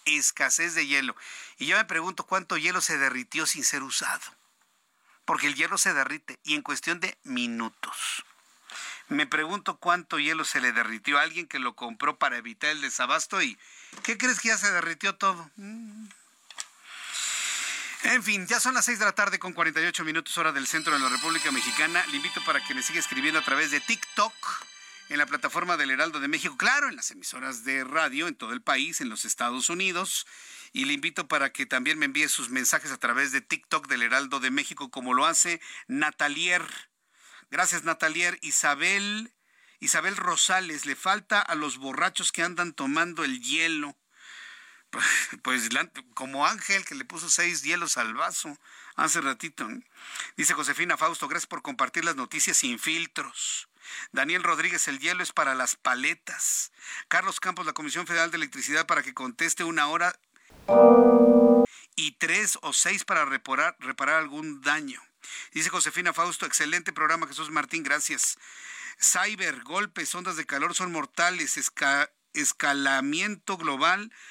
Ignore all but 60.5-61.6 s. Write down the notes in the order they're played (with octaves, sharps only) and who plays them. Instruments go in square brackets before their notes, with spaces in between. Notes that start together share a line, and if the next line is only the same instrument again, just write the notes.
[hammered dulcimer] G3 A#3 B3 [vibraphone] D5